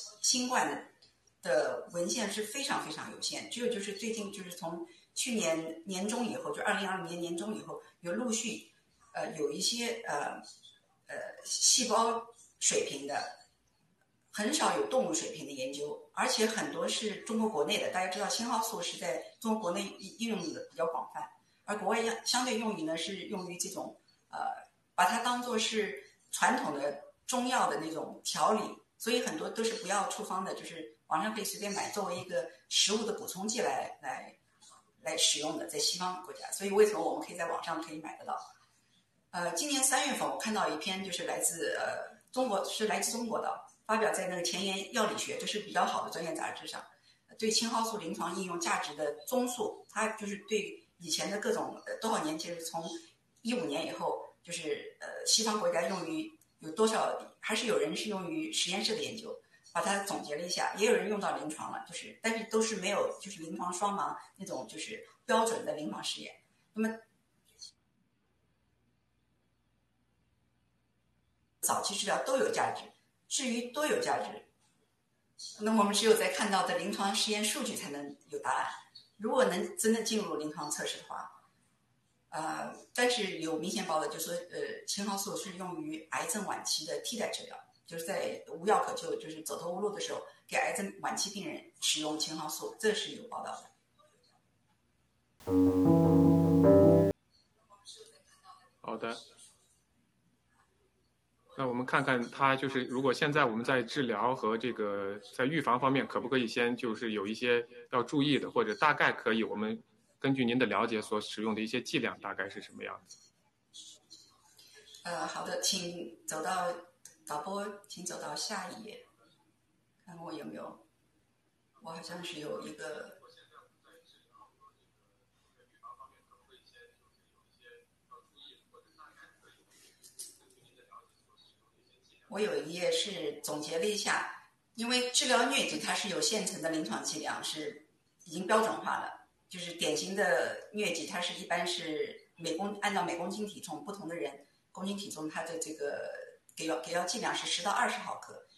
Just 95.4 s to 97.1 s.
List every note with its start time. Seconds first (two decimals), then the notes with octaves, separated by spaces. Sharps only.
95.47 F#2
95.66 F#2
95.85 E3
96.04 F#2
96.24 E3
96.44 F#2
96.63 G2
96.82 E3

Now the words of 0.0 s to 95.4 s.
新冠的文献是非常非常有限。只有就是最近就是从去年年中以后，就二零二零年年中以后，有陆续呃有一些呃呃细胞水平的。很少有动物水平的研究，而且很多是中国国内的。大家知道青蒿素是在中国国内应用的比较广泛，而国外相相对用于呢是用于这种呃，把它当做是传统的中药的那种调理，所以很多都是不要处方的，就是网上可以随便买，作为一个食物的补充剂来来来使用的，在西方国家。所以为什么我们可以在网上可以买得到？呃，今年三月份我看到一篇就是来自呃中国，是来自中国的。发表在那个前沿药理学，这是比较好的专业杂志上，对青蒿素临床应用价值的综述，它就是对以前的各种呃多少年，其实从一五年以后，就是呃西方国家用于有多少，还是有人是用于实验室的研究，把它总结了一下，也有人用到临床了，就是但是都是没有就是临床双盲那种就是标准的临床试验，那么早期治疗都有价值。至于多有价值，那我们只有在看到的临床实验数据才能有答案。如果能真的进入临床测试的话，呃，但是有明显报道就说，呃，青蒿素是用于癌症晚期的替代治疗，就是在无药可救，就是走投无路的时候，给癌症晚期病人使用青蒿素，这是有报道的。